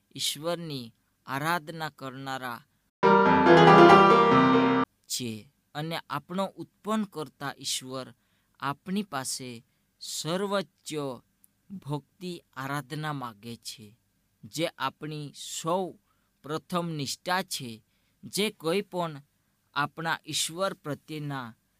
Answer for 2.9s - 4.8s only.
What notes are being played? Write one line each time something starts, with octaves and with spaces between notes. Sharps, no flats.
G3 A#4
F2
E3 F4
G#4
G3 G4
F4
G3 G4
A#3
C3
A#3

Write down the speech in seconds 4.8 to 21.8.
છીએ અને આપણો ઉત્પન્ન કરતા ઈશ્વર આપણી પાસે સર્વોચ્ચ ભક્તિ આરાધના માગે છે. જે આપણી સૌ પ્રથમ નિષ્ઠા છે, જે કોઈ પણ આપણા ઈશ્વર પ્રત્યેના